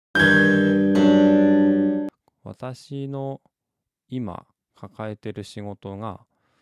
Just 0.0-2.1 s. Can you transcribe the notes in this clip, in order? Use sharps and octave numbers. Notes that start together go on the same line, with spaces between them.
G2 D#3 E3 G6 G#6
F#2 D4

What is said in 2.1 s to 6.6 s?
私の今抱えてる仕事が